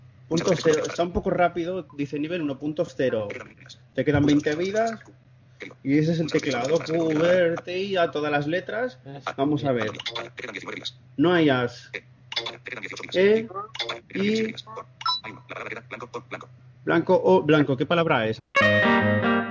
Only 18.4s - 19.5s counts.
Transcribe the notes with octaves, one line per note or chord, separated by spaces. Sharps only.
C#5
G#2 D#5
G3 A#3
G#2
G3 A#3